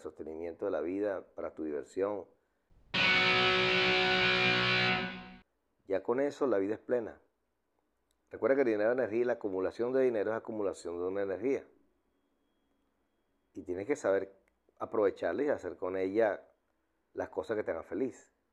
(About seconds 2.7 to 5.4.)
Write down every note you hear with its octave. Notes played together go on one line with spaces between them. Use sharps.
F#3 B3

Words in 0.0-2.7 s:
sostenimiento de la vida, para tu diversión.